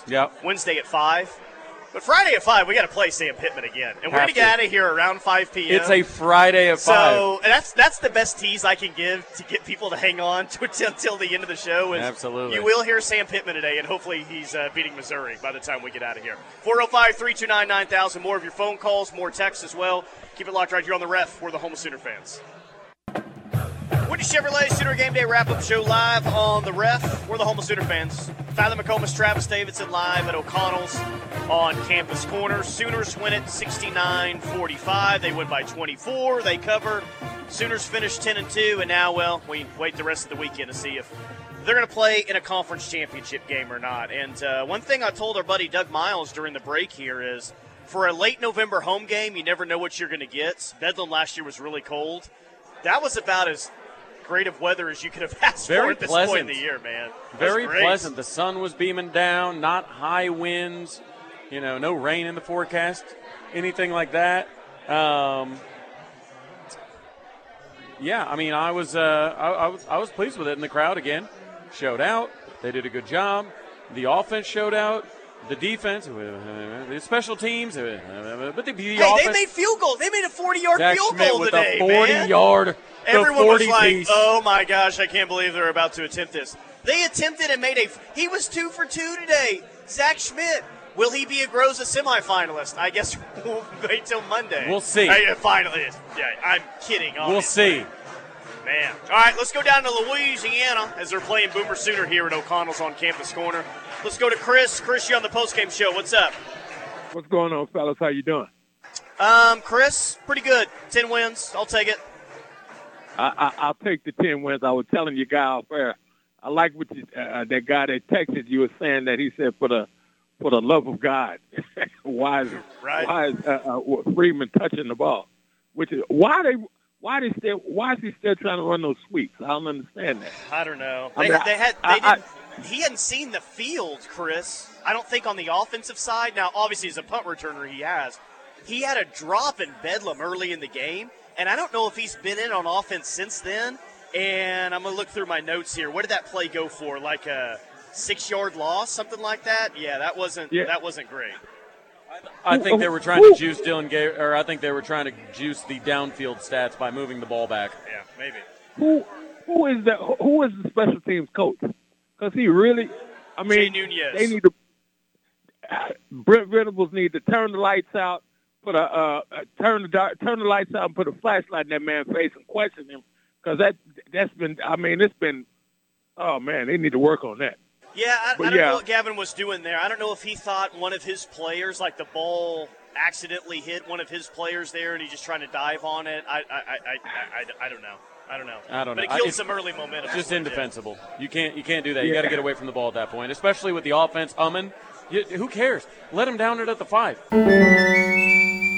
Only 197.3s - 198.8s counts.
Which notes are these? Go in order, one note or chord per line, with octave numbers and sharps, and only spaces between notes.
A3
G3 A6
F#3 B6
A6
B6
C#7
E7
D7
D7